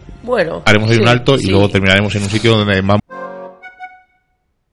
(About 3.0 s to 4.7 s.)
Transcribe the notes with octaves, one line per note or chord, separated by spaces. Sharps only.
C#3 F#3 A#3 C5
F#5
F#5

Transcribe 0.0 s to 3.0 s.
Bueno, haremos ahí sí, un alto y sí, luego terminaremos en un sitio donde más